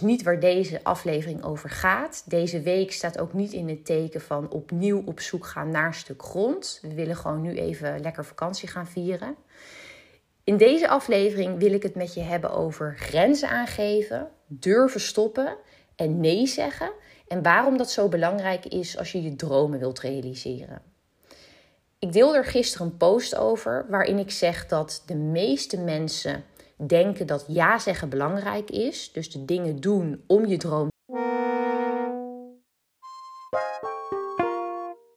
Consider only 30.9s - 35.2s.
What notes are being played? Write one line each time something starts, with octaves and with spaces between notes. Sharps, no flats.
A#3 B3
C6
C5 D#5 F5 G#5
A4 G5 C#6
G4
F4 A#4 F5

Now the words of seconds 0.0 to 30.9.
niet waar deze aflevering over gaat. Deze week staat ook niet in het teken van opnieuw op zoek gaan naar een stuk grond. We willen gewoon nu even lekker vakantie gaan vieren. In deze aflevering wil ik het met je hebben over grenzen aangeven, durven stoppen en nee zeggen. En waarom dat zo belangrijk is als je je dromen wilt realiseren. Ik deelde er gisteren een post over waarin ik zeg dat de meeste mensen denken dat ja zeggen belangrijk is. Dus de dingen doen om je droom